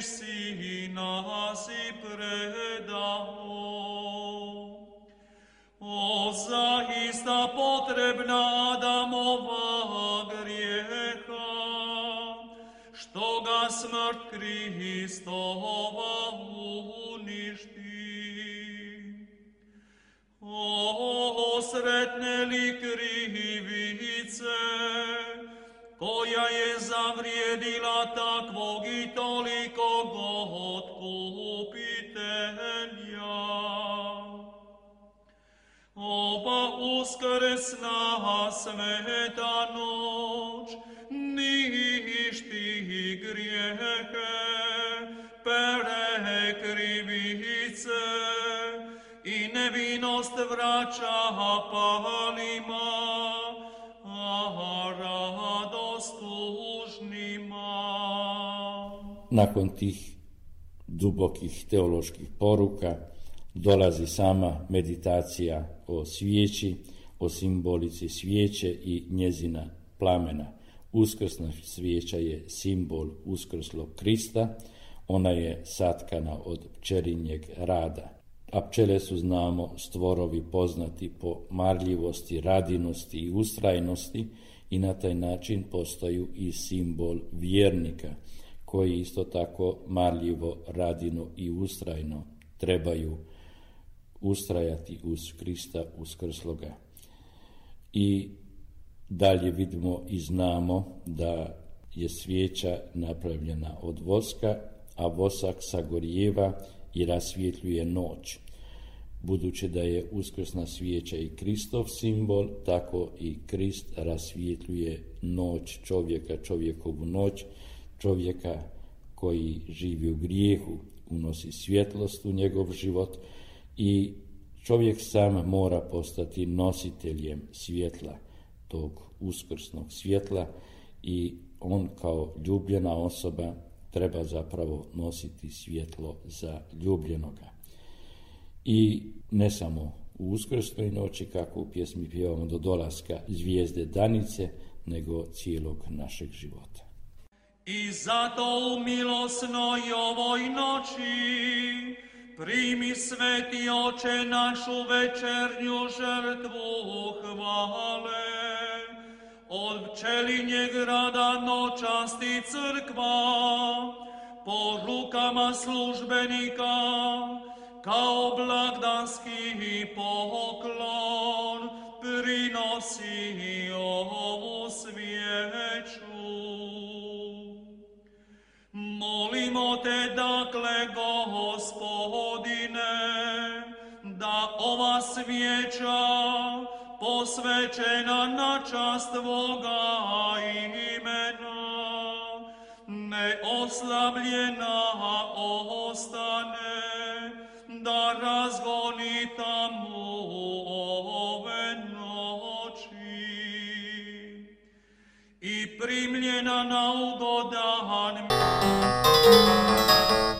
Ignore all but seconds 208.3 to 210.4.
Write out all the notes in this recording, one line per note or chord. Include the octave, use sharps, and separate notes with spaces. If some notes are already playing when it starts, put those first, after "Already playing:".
Already playing: B2 G4 A4
E2
G3
B2
D#3 C5
B4
G#2 A#4
A4 B4
F#3
A2
E5
F#3 C#5 D#5
A2